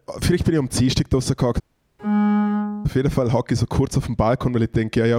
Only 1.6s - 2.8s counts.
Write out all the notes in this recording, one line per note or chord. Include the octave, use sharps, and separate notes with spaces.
G#3